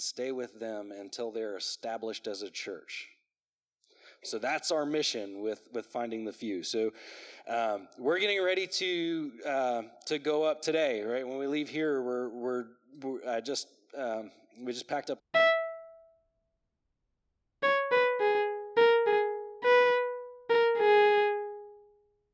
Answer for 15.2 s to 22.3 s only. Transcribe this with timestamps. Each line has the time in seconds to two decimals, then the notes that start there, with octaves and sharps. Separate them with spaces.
15.35 E5
17.63 C#5
17.92 B4
18.20 G#4
18.77 A#4
19.07 G#4
19.64 B4
20.50 A#4
20.78 G#4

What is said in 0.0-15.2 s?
stay with them until they're established as a church so that's our mission with with finding the few. So um, we're getting ready to uh, to go up today. Right when we leave here, we're we're, we're I just um, we just packed up